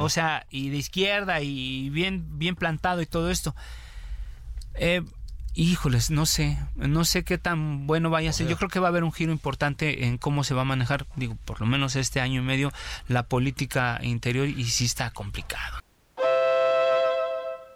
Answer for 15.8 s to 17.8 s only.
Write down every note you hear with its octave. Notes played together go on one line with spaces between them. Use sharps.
C5 E5